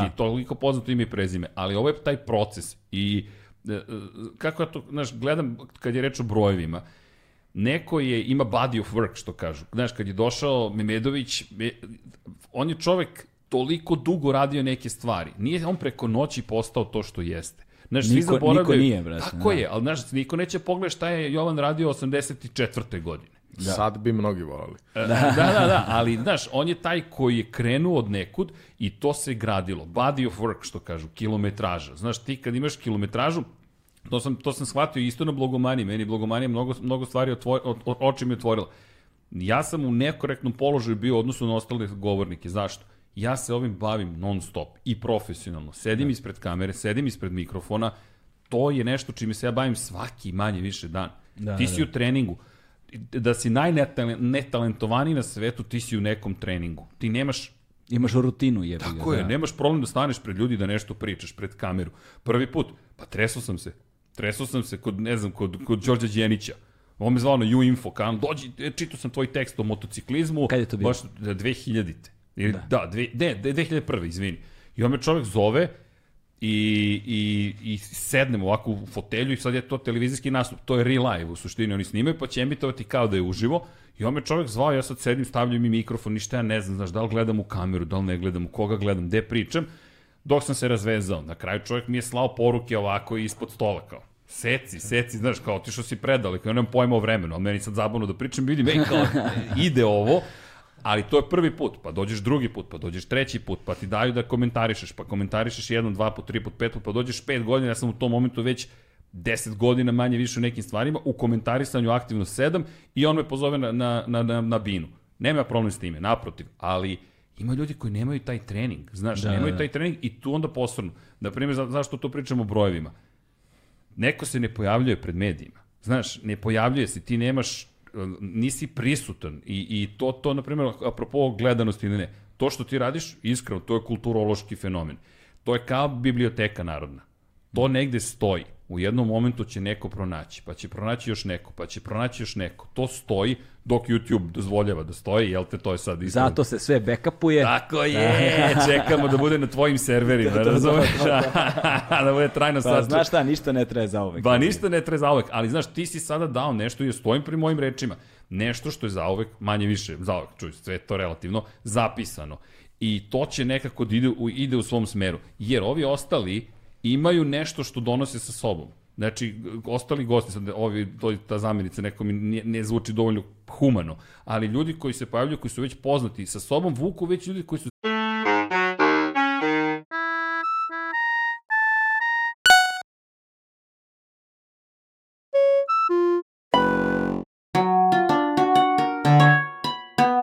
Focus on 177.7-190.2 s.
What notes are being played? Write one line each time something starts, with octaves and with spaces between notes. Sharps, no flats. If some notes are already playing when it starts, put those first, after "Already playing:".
A3
G#2
F#3
D#2
C#4
D#3
E4
E6
E4
A#5
A5
A#5
F#5 F#6
C#5
E6
F4
F#1 B4 B5
F#3
F4
D4
F#4
F#5
A#4
D3
C#5
B5
B3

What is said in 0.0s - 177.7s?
ti toliko poznato ime i prezime, ali ovo je taj proces i e, e, kako ja to, znaš, gledam kad je reč o brojevima, neko je, ima body of work, što kažu. Znaš, kad je došao Memedović, me, on je čovek toliko dugo radio neke stvari. Nije on preko noći postao to što jeste. Znaš, svi Niko- zaboravljaju. niko nije, brate, Tako da. je, ali znaš, niko neće pogledati šta je Jovan radio 84. godine. Da. Sad bi mnogi volali. Da. da, da, da, ali znaš, on je taj koji je krenuo od nekud i to se gradilo. Body of work, što kažu, kilometraža. Znaš, ti kad imaš kilometražu, to sam, to sam shvatio isto na blogomaniji, meni blogomanija mnogo, mnogo stvari otvoj, o, o, oči mi otvorila. Ja sam u nekorektnom položaju bio u odnosu na ostale govornike. Zašto? Ja se ovim bavim non stop i profesionalno. Sedim da. ispred kamere, sedim ispred mikrofona, to je nešto čime se ja bavim svaki manje više dan. Da, Ti da, si da. u treningu. Da si najnetalentovaniji na svetu, ti si u nekom treningu. Ti nemaš Imaš rutinu, jebi ga. Tako je, da. nemaš problem da staneš pred ljudi da nešto pričaš pred kameru. Prvi put, pa tresao sam se. Tresao sam se kod, ne znam, kod, kod Đorđa Đenića. On me zvao na U-Info kanal, dođi, e, čitao sam tvoj tekst o motociklizmu. Kad je to bilo? Baš da, 2000-te. Ili, da, da dve, ne, de- 2001. izvini. I on me čovek zove i, i, i sednem ovako u fotelju i sad je to televizijski nastup, to je real live u suštini, oni snimaju pa će emitovati kao da je uživo i on me čovek zvao, ja sad sedim, stavljaju mi mikrofon, ništa ja ne znam, znaš, da li gledam u kameru, da li ne gledam, u koga gledam, gde pričam, dok sam se razvezao. Na kraju čovjek mi je slao poruke ovako ispod stola kao, seci, seci, znaš, kao otišao si predaleko, ja nemam pojma o vremenu, a meni sad zabavno da pričam, vidim, ej, kao, ide ovo, ali to je prvi put, pa dođeš drugi put, pa dođeš treći put, pa ti daju da komentarišeš, pa komentarišeš jedan, dva put, tri put, pet put, pa dođeš pet godina, ja sam u tom momentu već 10 godina manje više u nekim stvarima, u komentarisanju aktivno 7 i on me pozove na, na, na, na, na binu. Nema problem s time, naprotiv, ali ima ljudi koji nemaju taj trening, znaš, da, nemaju da. taj trening i tu onda posrnu. Na primjer, za, zašto to pričamo o brojevima? Neko se ne pojavljuje pred medijima. Znaš, ne pojavljuje se, ti nemaš, nisi prisutan i, i to, to, na primjer, apropo gledanosti ili ne, to što ti radiš, iskreno, to je kulturološki fenomen. To je kao biblioteka narodna. To negde stoji. U jednom momentu će neko pronaći, pa će pronaći još neko, pa će pronaći još neko. To stoji dok YouTube dozvoljava da stoji, jel te, to je sad isto. Zato se sve backupuje. Tako je, čekamo da bude na tvojim serverima, razumeš? da bude trajno Pa sad. znaš šta, ništa ne traje za uvek. Ba ništa ne treba zauvek, ali znaš, ti si sada dao nešto i ja stojim pri mojim rečima. Nešto što je zauvek, manje više, zauvek, čuj, sve to relativno, zapisano. I to će nekako da ide u, ide u svom smeru. Jer ovi ostali imaju nešto što donose sa sobom. Znači, ostali gosti, sad ovi, to, ta zamjenica neko mi ne, ne zvuči dovoljno humano, ali ljudi koji se pojavljuju, koji su već poznati, sa sobom vuku već ljudi koji su